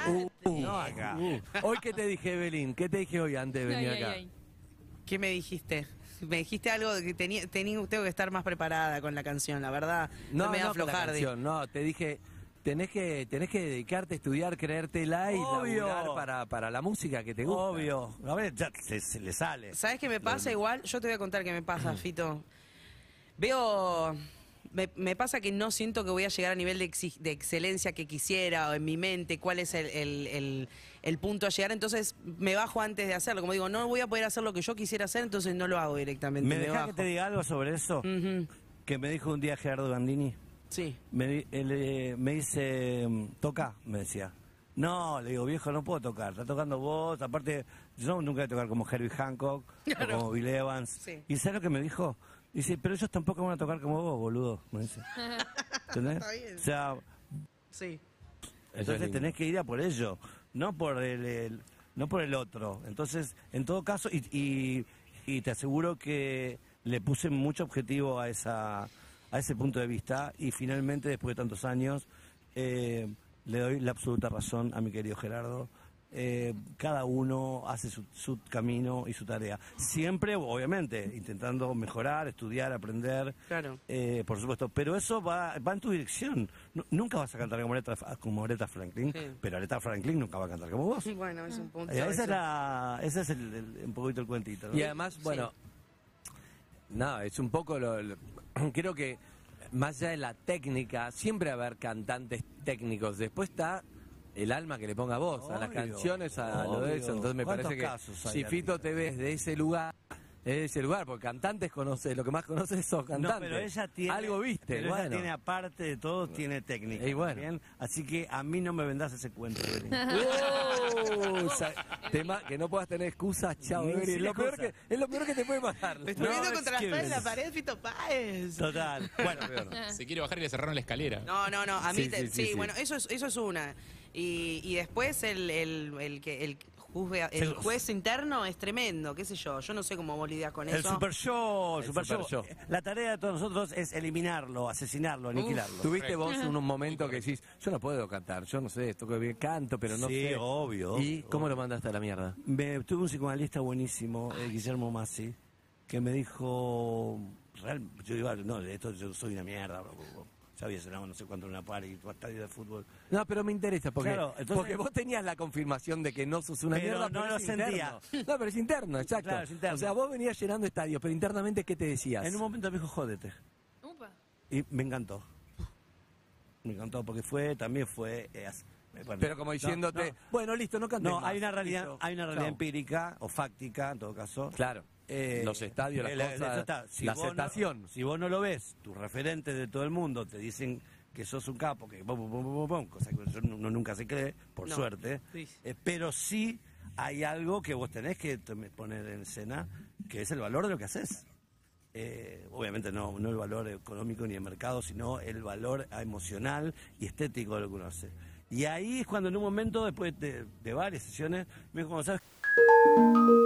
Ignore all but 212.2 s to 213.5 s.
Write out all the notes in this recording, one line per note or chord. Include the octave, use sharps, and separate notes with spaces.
G#6
A#4
A5
D4
A#3
D#6
A#4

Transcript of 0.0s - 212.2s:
Uh, no acá. Uh, hoy, ¿qué te dije, Evelyn? ¿Qué te dije hoy antes de venir Ay, acá? ay. ¿Qué me dijiste? Me dijiste algo de que tenía, tenía- tengo que estar más preparada con la canción, la verdad. No, me con la aflojar. canción, no, te dije, tenés que, tenés que dedicarte a estudiar, creértela y Obvio. laburar para, para la música que te gusta. Obvio. A ver, ya se, se le sale. ¿Sabes qué me pasa igual? Yo te voy a contar qué me pasa, Fito. Veo. Me, me pasa que no siento que voy a llegar a nivel de, excelencia que quisiera o en mi mente cuál es el, el- el- el punto a llegar. Entonces me bajo antes de hacerlo. Como digo, no voy a poder hacer lo que yo quisiera hacer, entonces no lo hago directamente. ¿Me Me, dejas que te diga algo sobre eso? Que me dijo un día Gerardo Gandini. Sí. Me, él, eh, me dice, toca, me decía. No, le digo, viejo, no puedo tocar. Está tocando vos. Aparte, yo nunca voy a tocar como Herbie Hancock Claro. o como Bill Evans. Sí. ¿Y sabes lo que me dijo? Dice, pero ellos tampoco van a tocar como vos, boludo. Me dice. ¿Entendés? Está bien. O sea, Sí. entonces tenés que ir a por ello, no por el, el- no por el otro. Entonces, en todo caso, y, y, y te aseguro que le puse mucho objetivo a esa a ese punto de vista y finalmente después de tantos años eh, le doy la absoluta razón a mi querido Gerardo. Eh, cada uno hace su, su camino y su tarea. Siempre, obviamente, intentando mejorar, estudiar, aprender. Claro. Eh, por supuesto, pero eso va, va en tu dirección. Nu- nunca vas a cantar como Aretha, como Aretha Franklin, Sí. pero Aretha Franklin nunca va a cantar como vos. Bueno, es un punto. Eh, esa es la, ese es el, el- un poquito el cuentito. ¿no? Y además, bueno, no, es un poco lo, lo- creo que más allá de la técnica, siempre va a haber cantantes técnicos. Después está el alma que le ponga voz a las Obvio, canciones, a lo de eso. Entonces me ¿Cuántos parece que si Fito te ves de ese lugar, es ese lugar, porque cantantes conoces, lo que más conoces son cantantes. No, pero ella tiene. Algo viste, pero bueno. ella tiene, aparte de todo, tiene técnica. Y bueno. ¿bien? Así que a mí no me vendas ese cuento. ¡Oh! O sea, tema que no puedas tener excusas, chao, Beri. Es lo, peor que, es lo peor que te puede pasar. Me estoy No, viendo contra la la pared, Fito Páez. Total. Bueno, Se quiere bajar y le cerraron la escalera. No, no, no. A mí, Sí, te- sí, sí, sí, sí. bueno, eso es, eso es una. Y, y después el, el, el que el el juez interno es tremendo, qué sé yo. Yo no sé cómo vos lidias con el eso. Super Show, El super Super show. Show. La tarea de todos nosotros es eliminarlo, asesinarlo, aniquilarlo. ¿Tuviste vos Correcto. un, un momento que decís, yo no puedo cantar, yo no sé, toco bien canto, pero no Sí, sé? obvio, ¿Y cómo obvio. lo mandaste a la mierda? Me, tuve un psicoanalista buenísimo, eh, Guillermo Massi, que me dijo, real, yo digo, no, esto yo soy una mierda, bla, cenado no sé cuánto en una party, un estadio de fútbol. No, pero me interesa, porque, Claro, entonces- porque vos tenías la confirmación de que no sos una Pero mierda, no pero lo es sentía. interno. No, pero es interno, exacto. Claro, es interno. O sea, vos venías llenando estadios, pero internamente, ¿qué te decías? En un momento me dijo, jódete. Upa. Y me encantó. Me encantó porque fue, también fue... eh, Pero como diciéndote, No, no. bueno, listo, no cantes No, más, hay una realidad, listo, hay una realidad empírica o fáctica, en todo caso. Claro. Eh, Los estadios, las la- cosas, está. Si la vos no- aceptación. si vos no lo ves, tus referentes de todo el mundo te dicen que sos un capo, que bum, bum, bum, cosa que uno nunca se cree, por No. suerte. Sí. Eh, pero sí hay algo que vos tenés que poner en escena, que es el valor de lo que haces. Eh, obviamente no, no el valor económico ni de mercado, sino el valor emocional y estético de lo que uno hace. Y ahí es cuando en un momento, después de, de varias sesiones, me dijo, ¿sabes